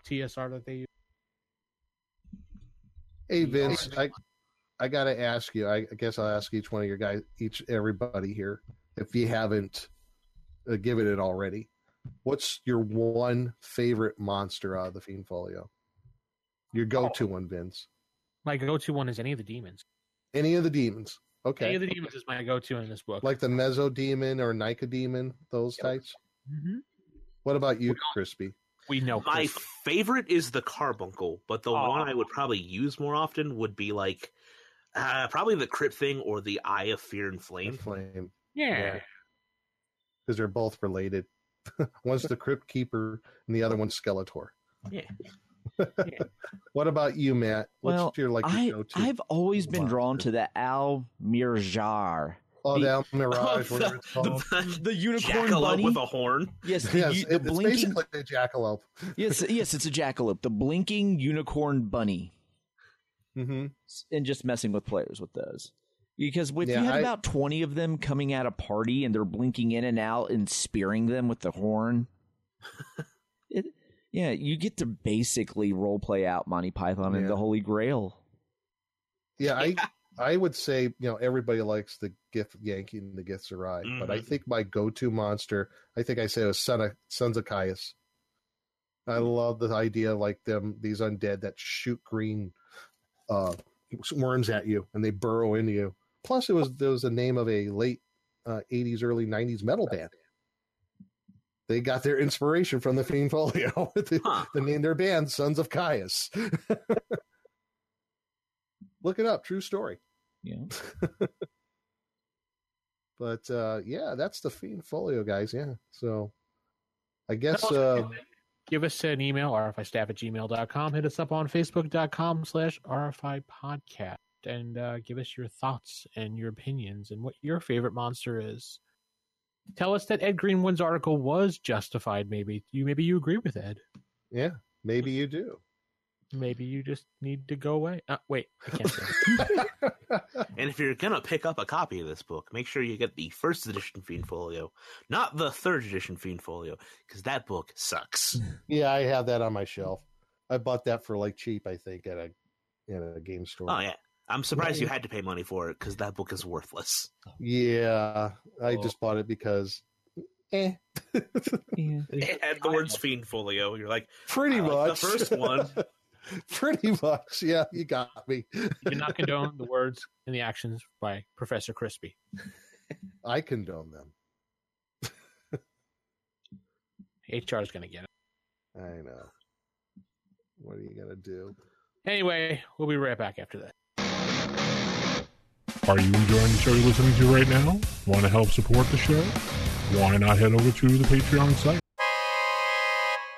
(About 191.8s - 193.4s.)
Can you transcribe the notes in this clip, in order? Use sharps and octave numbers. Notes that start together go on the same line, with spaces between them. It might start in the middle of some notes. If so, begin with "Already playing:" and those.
C5 C#5 D#5 G#5 B5 C6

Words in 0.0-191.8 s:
TSR that they use. Hey Vince, I I gotta ask you. I, I guess I'll ask each one of your guys, each everybody here, if you haven't uh, given it already. What's your one favorite monster out of the Fiend Folio? Your go-to one, Vince. My go-to one is any of the demons. Any of the demons? Okay, Any of the demons is my go-to in this book. like the Meso Demon or Nika Demon, those types. Mhm. What about you, Crispy? We know My Chris. favorite is the carbuncle, but the Aw. one I would probably use more often would be like uh, probably the crypt thing or the eye of fear and flame. Flame, yeah. because they're both related. one's the Crypt Keeper, and the other one's Skeletor. Yeah. What about you, Matt? What's Well, your like I, your go-to? I've always been drawn to the Al Mirjar. Oh, The- the Mirage, Oh, whatever it's called. the, The unicorn jackalope bunny. with a horn. yes, the, yes, the it- it's basically a jackalope. yes, yes, it's a jackalope. The blinking unicorn bunny. hmm and just messing with players with those. Because if Yeah, you had I- about 20 of them coming at a party and they're blinking in and out and spearing them with the horn, it, yeah, you get to basically role play out Monty Python and the Holy Grail. Yeah, I I would say you know everybody likes the Githyanki and the Githzerai, but I Mhm. think my go-to monster, I think I say it was Son of, Sons of Kyuss. I love the idea of like them these undead that shoot green uh, worms at you and they burrow into you. Plus, it was there was the name of a late uh, '80s, early '90s metal band. They got their inspiration from the Fiend Folio. the, Huh. the name their band Sons of Kyuss. Look it up. True story. Yeah. But uh, yeah, that's the Fiend Folio, guys. Yeah. So I guess Also, uh, give us an email, rfistaff at gmail.com. Hit us up on facebook.com slash rfi podcast and uh, give us your thoughts and your opinions and what your favorite monster is. Tell us that Ed Greenwood's article was justified. Maybe you maybe you agree with Ed. yeah, maybe you do. Maybe you just need to go away. Uh, wait, I can't say. And if you're gonna pick up a copy of this book, make sure you get the first edition Fiend Folio, not the third edition Fiend Folio, because that book sucks. Yeah, I have that on my shelf. I bought that for like cheap, I think, at a in a game store. Oh yeah, I'm surprised you had to pay money for it because that book is worthless. Yeah, I Oh. just bought it because, eh, It had the words Fiend Folio. You're like, pretty I like much the first one. pretty much. Yeah, you got me. You do not condone the words and the actions by Professor Crispy. I condone them. HR is going to get it. I know. What are you gonna do? Anyway, we'll be right back after that. Are you enjoying the show you're listening to right now? Want to help support the show? Why not head over to the Patreon site,